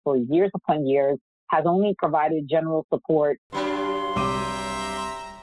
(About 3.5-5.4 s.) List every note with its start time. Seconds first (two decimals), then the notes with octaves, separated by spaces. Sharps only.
3.52 G2 F#3 D4 C6
4.16 C2 E5 G5 A#5 D6 D#7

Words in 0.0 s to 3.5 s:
for years upon years, has only provided general support